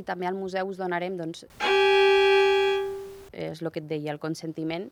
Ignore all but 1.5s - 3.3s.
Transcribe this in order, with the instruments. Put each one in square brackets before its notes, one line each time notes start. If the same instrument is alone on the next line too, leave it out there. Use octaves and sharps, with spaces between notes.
[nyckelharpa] G4 G#5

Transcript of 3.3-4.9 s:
és el que et deia, el consentiment